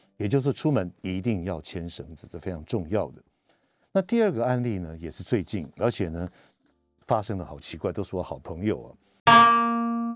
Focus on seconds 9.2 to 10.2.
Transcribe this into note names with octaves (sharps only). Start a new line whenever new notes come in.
A#3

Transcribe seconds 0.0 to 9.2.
也就是出门一定要牵绳子，这非常重要的。那第二个案例呢，也是最近，而且呢发生的好奇怪，都是我好朋友啊。